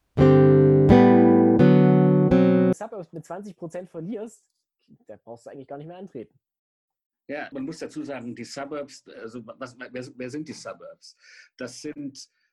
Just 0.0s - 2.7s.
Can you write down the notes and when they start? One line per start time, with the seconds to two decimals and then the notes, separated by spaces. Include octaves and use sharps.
0.17 G2 D3 G3 C4 G4
0.89 A2 G3 B3
1.59 D3 F#3 B3
2.31 B2 F#3 C4